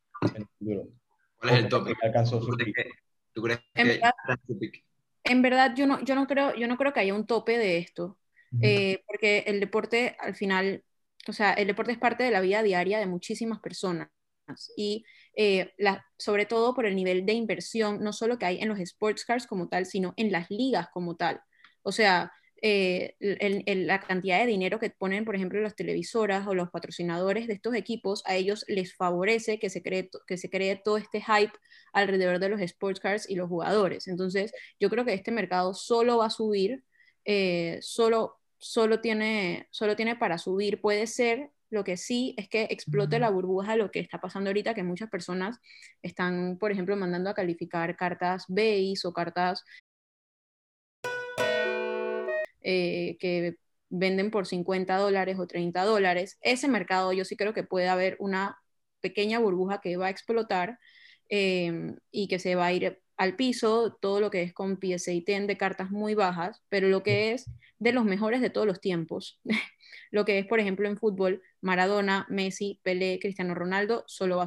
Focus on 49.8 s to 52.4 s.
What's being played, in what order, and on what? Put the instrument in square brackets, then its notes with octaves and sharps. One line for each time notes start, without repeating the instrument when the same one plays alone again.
[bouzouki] B4
[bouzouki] A3 B4 [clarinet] D#5
[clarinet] F#4
D#5